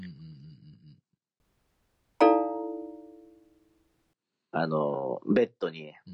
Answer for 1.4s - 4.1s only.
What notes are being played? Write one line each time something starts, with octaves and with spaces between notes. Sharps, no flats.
D#4 E4 A4 D5 F5 A#5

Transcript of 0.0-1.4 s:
うん。